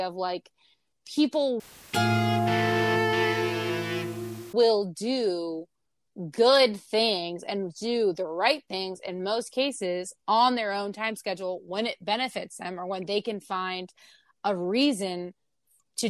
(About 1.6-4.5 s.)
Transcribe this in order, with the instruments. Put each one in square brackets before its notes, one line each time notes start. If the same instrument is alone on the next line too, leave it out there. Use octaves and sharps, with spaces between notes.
[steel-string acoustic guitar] A2 F5 G#5 [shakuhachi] F4 [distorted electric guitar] G#4
[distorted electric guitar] A#2 E3 [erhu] A4
[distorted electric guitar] E3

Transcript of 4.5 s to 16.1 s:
will do good things and do the right things in most cases on their own time schedule when it benefits them or when they can find a reason to